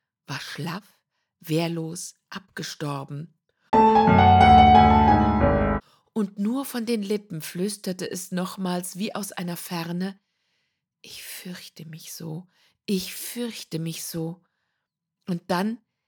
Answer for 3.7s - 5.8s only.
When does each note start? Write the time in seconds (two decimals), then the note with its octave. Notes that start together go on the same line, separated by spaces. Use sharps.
3.73 A3 A5
3.95 G#5
4.07 F#2
4.18 F#5
4.40 D2 F#5
4.58 F#5
4.74 D2 G#5
4.90 A5
5.08 G#2 G#5
5.41 G#1